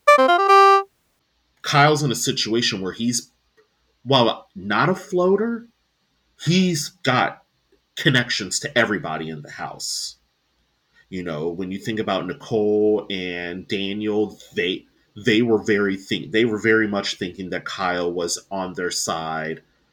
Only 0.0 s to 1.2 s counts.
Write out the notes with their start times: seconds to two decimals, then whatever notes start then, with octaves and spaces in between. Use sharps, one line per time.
0.08 D5
0.18 C4
0.28 F4
0.38 G4
0.49 G4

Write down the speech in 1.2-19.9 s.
Kyle's in a situation where he's while not a floater, he's got connections to everybody in the house. You know, when you think about Nicole and Daniel, they they were very think they were very much thinking that Kyle was on their side